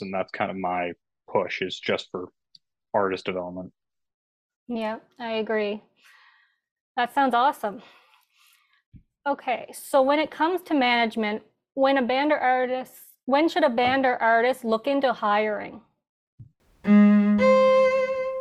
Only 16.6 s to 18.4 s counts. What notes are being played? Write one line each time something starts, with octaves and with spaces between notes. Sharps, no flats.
G#3
C5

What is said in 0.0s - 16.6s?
And that's kind of my push is just for artist development. Yeah, I agree. That sounds awesome. Okay, so when it comes to management, when a band or artist, when should a band or artist look into hiring?